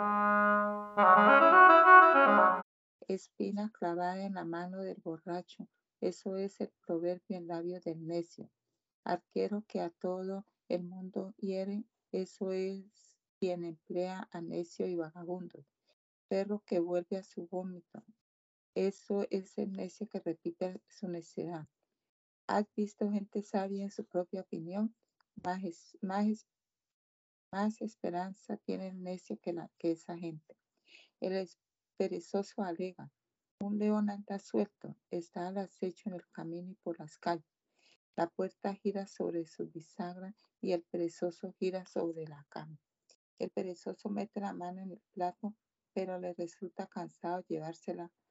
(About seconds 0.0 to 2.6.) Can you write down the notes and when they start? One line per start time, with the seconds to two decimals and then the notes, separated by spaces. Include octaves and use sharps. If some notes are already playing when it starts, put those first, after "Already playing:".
Already playing: G#3
0.98 G#3
1.04 F#3
1.16 G#3
1.28 C#4
1.41 E4
1.52 F#4
1.69 E4
1.85 F#4
2.02 E4
2.15 C#4
2.26 G#3
2.38 F#3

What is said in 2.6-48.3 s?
Espina clavada en la mano del borracho, eso es el proverbio en labios del necio. Arquero que a todo el mundo hiere, eso es quien emplea a necio y vagabundo. Perro que vuelve a su vómito, eso es el necio que repite su necedad. ¿Has visto gente sabia en su propia opinión? Más, esperanza tiene el necio que, la, que esa gente. El perezoso alega, un león anda suelto, está al acecho en el camino y por las calles. La puerta gira sobre su bisagra y el perezoso gira sobre la cama. El perezoso mete la mano en el plato, pero le resulta cansado llevársela